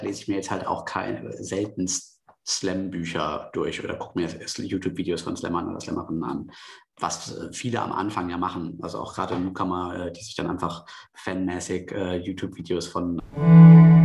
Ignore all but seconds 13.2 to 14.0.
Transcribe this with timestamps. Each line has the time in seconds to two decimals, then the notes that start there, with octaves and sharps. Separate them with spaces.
13.36 D3 E3